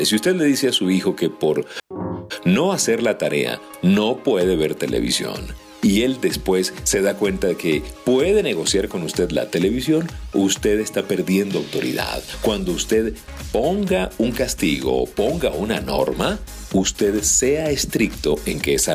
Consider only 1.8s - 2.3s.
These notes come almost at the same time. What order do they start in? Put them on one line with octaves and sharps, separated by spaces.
F#3 G#2 F2